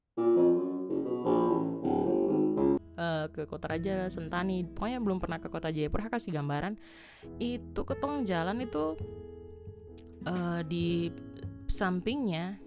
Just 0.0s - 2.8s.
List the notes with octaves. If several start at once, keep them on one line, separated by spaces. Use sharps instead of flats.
A#2
F2
F#2
F#1
B2
A#1
A1
D1
G1
G#1
C#2